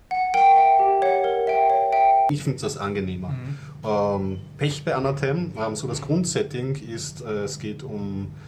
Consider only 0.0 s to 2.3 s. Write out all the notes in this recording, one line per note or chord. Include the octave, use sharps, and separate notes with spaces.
F#5
A#4 G5
E5 G5
G4
C#5 F#5
A#4
E5 G5
C#5
E5 G5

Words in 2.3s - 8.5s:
Ich finde das angenehmer. Mhm. Ähm, Pech bei Anathem, ähm, so das Grundsetting ist, äh, es geht um